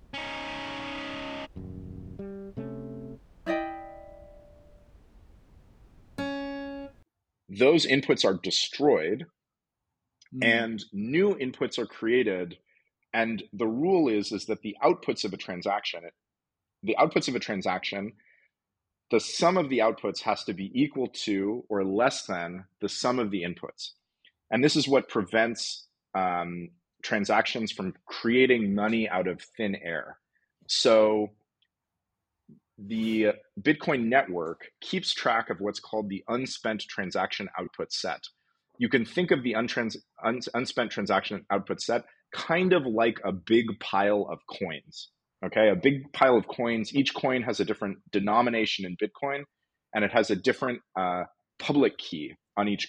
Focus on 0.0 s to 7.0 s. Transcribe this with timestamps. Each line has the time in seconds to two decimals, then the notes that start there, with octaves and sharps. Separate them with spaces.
0.14 C#4 D#4
1.56 D#1 F#2
2.19 G3
2.57 C3 A3 C#4
3.46 E4 D5 D#5 G5
6.18 C#4